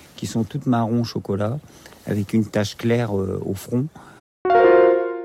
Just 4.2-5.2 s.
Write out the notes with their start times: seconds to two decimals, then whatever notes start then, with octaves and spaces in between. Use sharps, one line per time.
4.45 F#4
4.50 F5
4.55 A#4
4.60 C5
4.64 F4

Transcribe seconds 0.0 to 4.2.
qui sont toutes marron chocolat avec une tache claire euh, au front.